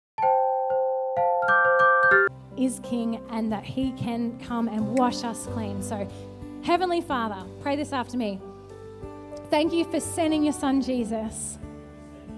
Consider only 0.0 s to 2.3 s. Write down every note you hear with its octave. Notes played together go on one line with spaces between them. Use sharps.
A5
C5 G5
C5
C5 F5 A5
F6
D6 G6
C5
D6 G6
G6
G4 F6 A6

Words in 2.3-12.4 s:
is King and that He can come and wash us clean. So, Heavenly Father, pray this after me. Thank you for sending your Son Jesus.